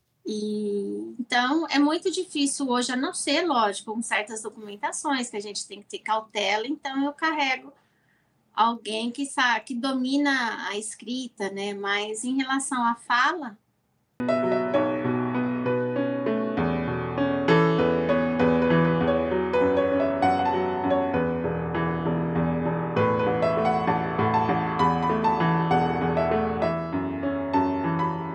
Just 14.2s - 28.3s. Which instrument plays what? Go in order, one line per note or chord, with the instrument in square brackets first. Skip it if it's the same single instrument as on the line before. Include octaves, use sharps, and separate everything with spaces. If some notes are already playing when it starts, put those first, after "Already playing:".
Already playing: [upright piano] B2 B3
E5
F#3
E5
B1 C#5
B2
B3
B2 B4
C#4
A3
E2
B2
C#4
E3 A4
E2 B4
B3 C#5
E2 B4
B4
E3
B4
E2
C#5
F#3
B4
F#2
C#5
C#4
E5
F#2 F#5
F#5
A5
F#3
F#2
C#5
E2 B4
E1
E3
E1
E2
E1
A2 B4
B4
A1
E5
A3
F#5
A1 A5
A2
A5
A1
E2 B5
B5
A3
A5
E3
E1 F#5
E2
E5
A3
E3 E5
F#2
C#4
F#2 A5
E3
B5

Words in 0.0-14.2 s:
E então é muito difícil hoje, a não ser, lógico, com certas documentações que a gente tem que ter cautela, então eu carrego alguém que sabe, que domina a escrita, né? Mas em relação à fala,